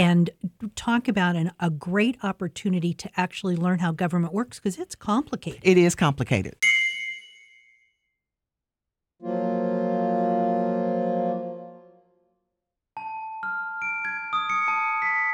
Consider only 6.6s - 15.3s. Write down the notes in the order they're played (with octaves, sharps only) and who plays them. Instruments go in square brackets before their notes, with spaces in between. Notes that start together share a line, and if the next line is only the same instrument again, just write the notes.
[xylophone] C7 C#7 F#7
[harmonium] F3 F#3 A#3 F4
[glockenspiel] A5
F6
D7
G#6
D#6
C#7
A5
B6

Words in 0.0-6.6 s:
And talk about an, a great opportunity to actually learn how government works because it's complicated. It is complicated.